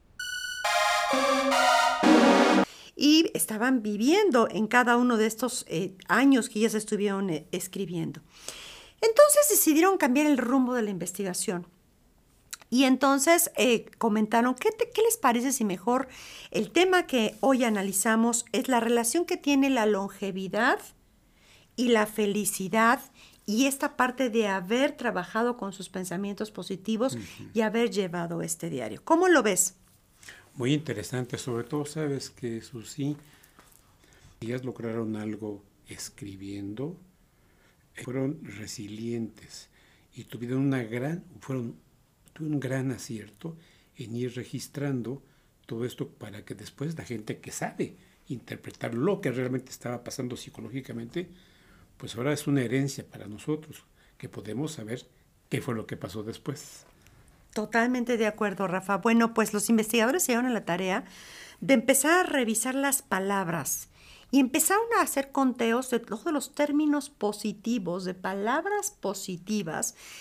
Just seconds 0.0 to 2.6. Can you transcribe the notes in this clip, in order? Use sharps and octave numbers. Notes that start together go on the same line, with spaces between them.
F#6
D#5 F5 G#5 C6 A#6 D7
C4 C#5 D6
D#5 F5 F#5 A#5 B5 F6
G3 A#3 B3 C#4 D#4